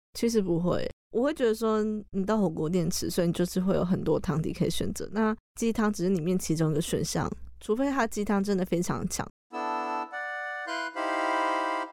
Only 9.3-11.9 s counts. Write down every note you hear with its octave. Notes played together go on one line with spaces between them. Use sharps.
B3 D4 E4 A4 E6
D5 F#5
E4 B4 F5 C6 F#6 G6
D#4 E4 G4 C5 F5 B5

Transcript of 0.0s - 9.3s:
其实不会，我会觉得说，你到火锅店吃，所以你就是会有很多汤底可以选择。那鸡汤只是里面其中一个选项，除非它鸡汤真的非常强。